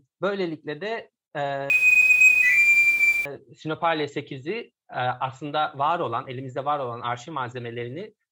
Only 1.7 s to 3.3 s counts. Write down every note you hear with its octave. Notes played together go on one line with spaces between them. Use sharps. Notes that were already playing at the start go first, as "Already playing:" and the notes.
Already playing: D#7
B6
D7
D7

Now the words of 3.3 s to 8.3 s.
Sinopale 8'i e, aslında var olan, elimizde var olan arşiv malzemelerini